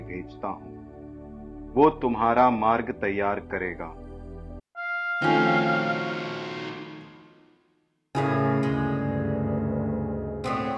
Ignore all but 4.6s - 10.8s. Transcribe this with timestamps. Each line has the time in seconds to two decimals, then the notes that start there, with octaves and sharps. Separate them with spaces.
4.77 F5
5.22 D#3 F3 A3 C4 C#4 D#4 F#4
8.15 A2 C#3 E4 G#4 A#4 G#5
8.63 D2 G2 G#3
10.44 A2 B3 C4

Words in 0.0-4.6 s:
भेजता हूँ। वो तुम्हारा मार्ग तैयार करेगा।